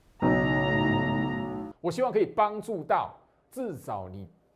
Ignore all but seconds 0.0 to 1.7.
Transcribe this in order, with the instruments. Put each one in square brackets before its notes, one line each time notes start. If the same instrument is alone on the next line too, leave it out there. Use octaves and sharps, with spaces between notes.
[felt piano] B1 [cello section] A2 [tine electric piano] C#3 D#4 [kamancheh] A#5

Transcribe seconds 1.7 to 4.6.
我希望可以帮助到，至少你